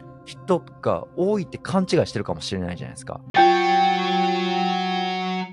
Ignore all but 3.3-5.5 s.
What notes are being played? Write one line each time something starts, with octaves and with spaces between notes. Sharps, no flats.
F#3 F4 C#5 G5 A6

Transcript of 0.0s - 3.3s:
人が多いって勘違いしてるかもしれないじゃないですか。